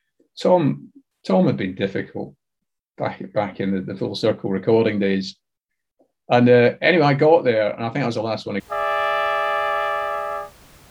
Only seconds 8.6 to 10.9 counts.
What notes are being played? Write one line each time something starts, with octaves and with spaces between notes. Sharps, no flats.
G#4 D5 E5